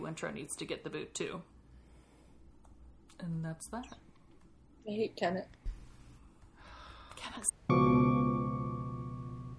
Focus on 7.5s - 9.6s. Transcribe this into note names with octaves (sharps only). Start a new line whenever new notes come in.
C#2 B2 F3 C#6 D6